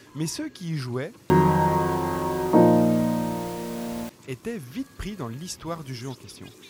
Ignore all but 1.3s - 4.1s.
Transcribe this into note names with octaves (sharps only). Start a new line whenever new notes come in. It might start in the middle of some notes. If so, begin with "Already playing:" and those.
Already playing: F2 D#3 F#3 A#5
A#2 F3 A#3 D#4